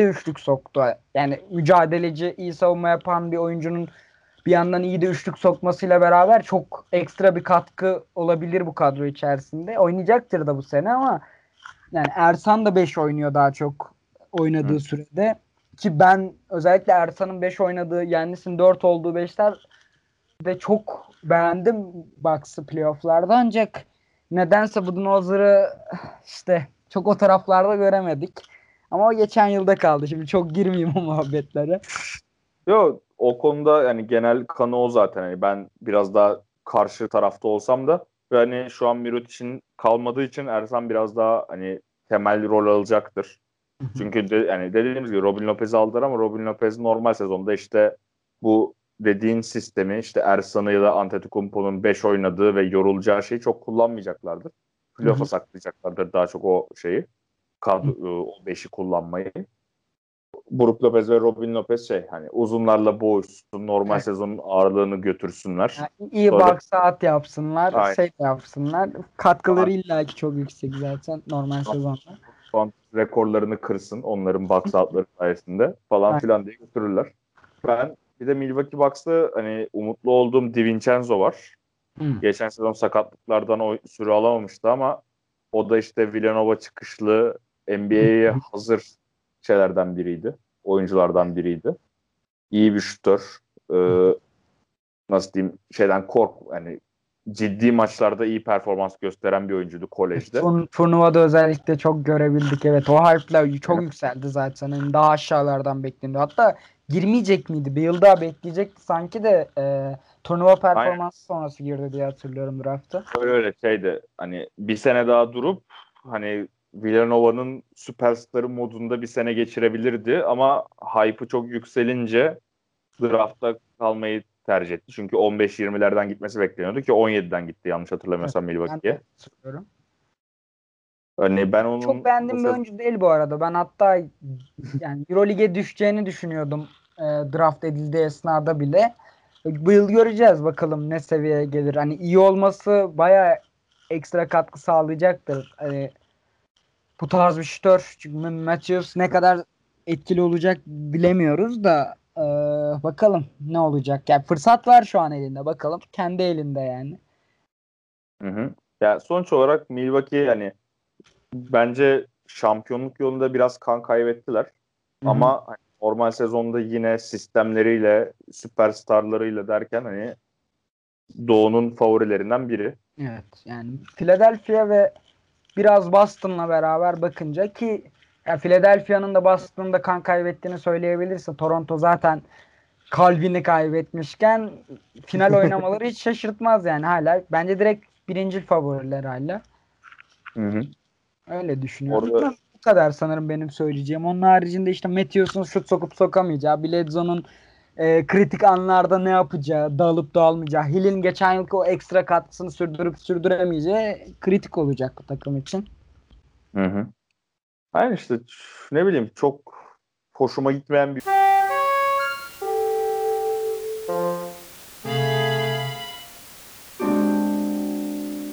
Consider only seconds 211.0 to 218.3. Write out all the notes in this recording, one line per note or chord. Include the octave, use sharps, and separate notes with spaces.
G4
C#5
F6
G4 A4
F3
C3 A3 G#4 F5 B5
G#3 C4 D4 F#4 G4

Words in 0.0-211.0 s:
de üçlük soktu. Yani mücadeleci, iyi savunma yapan bir oyuncunun bir yandan iyi de üçlük sokmasıyla beraber çok ekstra bir katkı olabilir bu kadro içerisinde. Oynayacaktır da bu sene ama yani Ersan da 5 oynuyor daha çok oynadığı Hı. sürede. Ki ben özellikle Ersan'ın 5 oynadığı, Yannis'in 4 olduğu 5'ler de çok beğendim Bucks'ı playoff'larda ancak nedense Budenholzer'ı işte çok o taraflarda göremedik. Ama o geçen yılda kaldı. Şimdi çok girmeyeyim o muhabbetlere. Yok o konuda yani genel kanı o zaten. Yani ben biraz daha karşı tarafta olsam da ve hani şu an Mirotic'in kalmadığı için Ersan biraz daha hani temel rol alacaktır. Çünkü de, yani dediğimiz gibi Robin Lopez'i aldılar ama Robin Lopez normal sezonda işte bu dediğin sistemi işte Ersan'ı ya da Antetokounmpo'nun 5 oynadığı ve yorulacağı şeyi çok kullanmayacaklardır. Playoff'a saklayacaklardır daha çok o şeyi. Kadro, o 5'i kullanmayı. Brook Lopez ve Robin Lopez şey hani uzunlarla boğuşsun, normal sezonun ağırlığını götürsünler. Yani iyi Sonra- box saat yapsınlar, Aynen. şey yapsınlar. Katkıları illaki çok yüksek zaten normal sezonda. Son rekorlarını kırsın onların box outları sayesinde falan filan diye götürürler. Ben bir de Milwaukee Bucks'ta hani umutlu olduğum DiVincenzo var. Hı. Geçen sezon sakatlıklardan o süre alamamıştı ama o da işte Villanova çıkışlı NBA'ye hazır şeylerden biriydi. Oyunculardan biriydi. İyi bir şutör. Ee, nasıl diyeyim şeyden kork hani ciddi maçlarda iyi performans gösteren bir oyuncuydu kolejde. Turn- turnuvada özellikle çok görebildik. Evet o hype'la çok yükseldi zaten. Yani daha aşağılardan bekleniyor. Hatta girmeyecek miydi? Bir yıl daha bekleyecekti sanki de e, turnuva performansı sonrası girdi diye hatırlıyorum draft'a. Öyle öyle şeydi hani bir sene daha durup hani Villanova'nın süperstarı modunda bir sene geçirebilirdi ama hype'ı çok yükselince draftta kalmayı tercih etti. Çünkü 15-20'lerden gitmesi bekleniyordu ki 17'den gitti yanlış hatırlamıyorsam Ben Milwaukee'ye. hatırlıyorum. Hani ben onun Çok beğendiğim bu bir oyuncu değil bu arada. Ben hatta yani Euroleague'e düşeceğini düşünüyordum e, draft edildiği esnada bile. Bu yıl göreceğiz bakalım ne seviyeye gelir. Hani iyi olması bayağı ekstra katkı sağlayacaktır. Hani bu tarz bir şütör. Çünkü Matthews ne kadar etkili olacak bilemiyoruz da e, bakalım ne olacak. Yani fırsat var şu an elinde. Bakalım kendi elinde yani. Hı hı. Ya sonuç olarak Milwaukee yani bence şampiyonluk yolunda biraz kan kaybettiler. Ama hani normal sezonda yine sistemleriyle, süperstarlarıyla derken hani Doğu'nun favorilerinden biri. Evet yani Philadelphia ve biraz Boston'la beraber bakınca ki ya Philadelphia'nın da Boston'da kan kaybettiğini söyleyebilirse Toronto zaten kalbini kaybetmişken final oynamaları hiç şaşırtmaz yani hala. Bence direkt birinci favoriler hala. Hı hı. Öyle düşünüyorum. Orada- Bu kadar sanırım benim söyleyeceğim. Onun haricinde işte Matthews'un şut sokup sokamayacağı, Bledsoe'nun e, kritik anlarda ne yapacağı, dağılıp dağılmayacağı, Hill'in geçen yılki o ekstra katkısını sürdürüp sürdüremeyeceği kritik olacak bu takım için. Hı hı. Aynen işte ne bileyim çok hoşuma gitmeyen bir